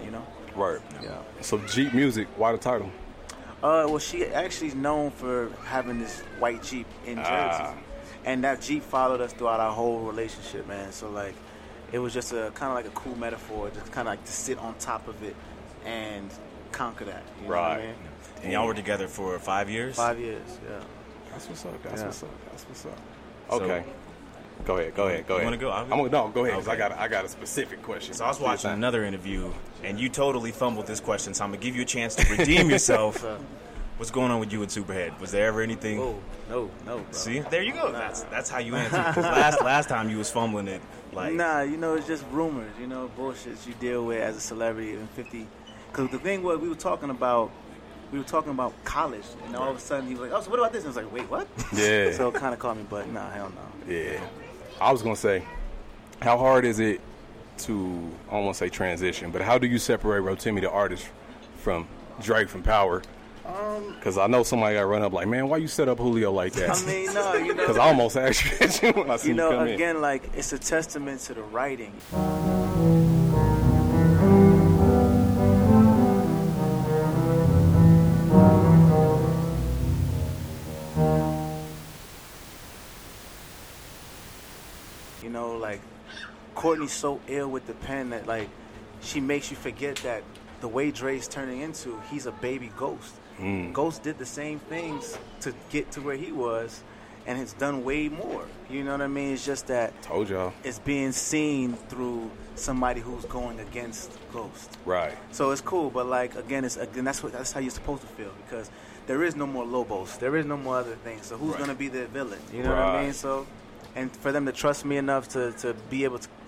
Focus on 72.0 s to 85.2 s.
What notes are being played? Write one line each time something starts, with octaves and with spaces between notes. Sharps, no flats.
D#2 D#3 F#3
G1 G2 D#3 F#3
A1 A2 E3
C2
C3
B1 A2 D#3
F#1 E2 B2
G1 F#2 E3
G1 F#2 E3 G3
G1 F#2
D#2 G3 B3
A1 G2
F#1 F#2 G3 B3
A1 A2 A3 C4
D#2 G3 B3
D#2 E3 G3
C2 C3 D#3 F#3
D#2 D#3
C2 C3 E3
F#1 E2 C3
A1 A2 E3
C2 B2
A1 G2 D#3 F#3
D#2 E3
C2 C3 D#3
D#2 E3
B1 B2
F#1 E2 C3
D#2
D#2
D#2
D#2 D#3